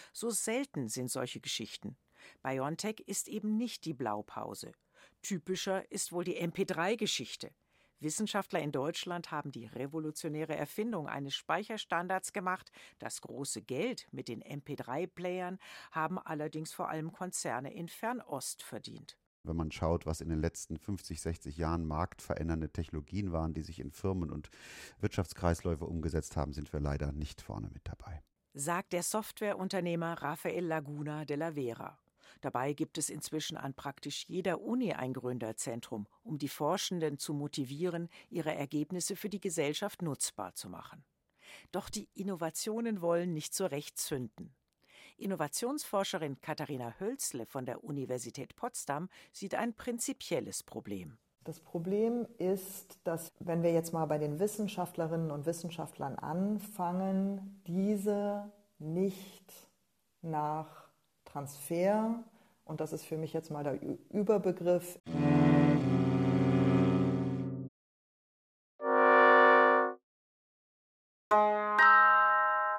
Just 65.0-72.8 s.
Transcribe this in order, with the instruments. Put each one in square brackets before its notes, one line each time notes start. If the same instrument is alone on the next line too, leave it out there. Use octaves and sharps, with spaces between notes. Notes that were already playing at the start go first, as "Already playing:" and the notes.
[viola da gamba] E2 D3
F#2 C3
[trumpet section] C4 F#4 A#4 D5
[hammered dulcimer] G#3
[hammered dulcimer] A#5 [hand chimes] E6 G6